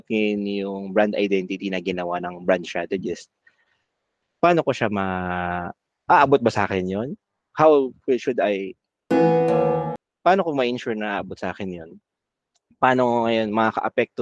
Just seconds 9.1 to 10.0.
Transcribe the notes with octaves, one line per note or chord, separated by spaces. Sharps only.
E3 B3
D#2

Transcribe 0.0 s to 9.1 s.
ngayon yung brand identity na ginawa ng brand strategist? paano ko siya ma aabot ba sa akin 'yon? How should I